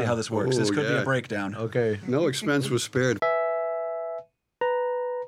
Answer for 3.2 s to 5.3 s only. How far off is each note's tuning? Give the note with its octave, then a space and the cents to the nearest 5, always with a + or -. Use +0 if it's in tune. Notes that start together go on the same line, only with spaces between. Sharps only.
B4 +0 E5 +0 G#5 +15
B4 +5 A#5 +0